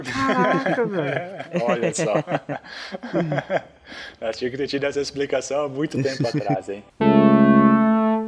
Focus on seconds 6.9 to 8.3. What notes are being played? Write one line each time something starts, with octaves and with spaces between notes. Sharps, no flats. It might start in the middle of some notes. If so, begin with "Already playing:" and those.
C#2 A3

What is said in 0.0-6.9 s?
Caraca, velho. Olha só. Eu tinha que ter tido essa explicação há muito tempo atrás, hein?